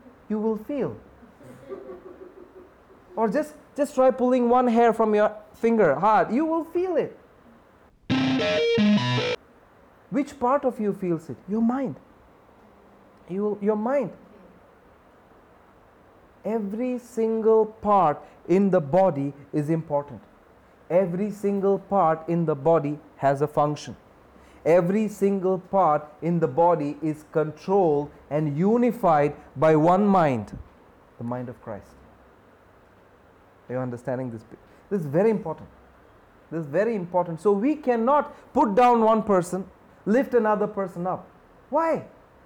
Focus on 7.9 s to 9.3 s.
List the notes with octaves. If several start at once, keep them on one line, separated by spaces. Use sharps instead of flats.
D3 C4
A4 D#5
A#4
G#3
B2 B5
A4 B4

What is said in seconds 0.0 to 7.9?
You will feel. or just just try pulling one hair from your finger hard. You will feel it.